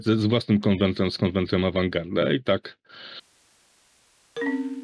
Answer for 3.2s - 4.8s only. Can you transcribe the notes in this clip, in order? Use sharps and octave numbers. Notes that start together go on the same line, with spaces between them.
C4 C#4 A#4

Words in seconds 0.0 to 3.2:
ze, z własnym konwentem, z konwentem Awangarda i tak